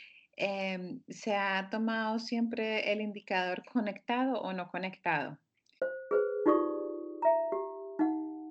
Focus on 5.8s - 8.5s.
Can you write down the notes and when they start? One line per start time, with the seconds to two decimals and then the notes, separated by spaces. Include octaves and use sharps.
5.82 C5
6.11 G#4 B4 C5
6.46 D#4 F4 G4 D5 C#6 D#6
7.22 E5 A#5
7.52 G4
7.99 D#4 F#5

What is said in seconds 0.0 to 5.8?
eh, se ha tomado siempre el indicador conectado o no conectado.